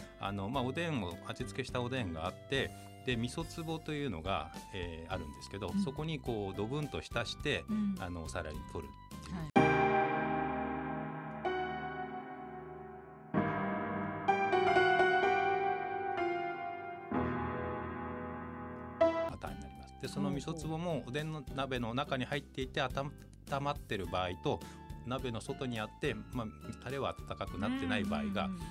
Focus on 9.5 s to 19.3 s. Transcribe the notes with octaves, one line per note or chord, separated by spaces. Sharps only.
D2 C3 D#3 G4 G5
F#4 F#5
A1 G2 D#3
G4 G5
F#4 F#5
F5
F#4 F#5
F#4 F#5
G4 G5
F4 F5
F1 E2 B2
E4 E5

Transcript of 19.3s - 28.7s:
パターンになります。でその味噌壺もおでんの鍋の中に入っていて温まってる場合と鍋の外にあって、まあ、タレは温かくなってない場合がうん。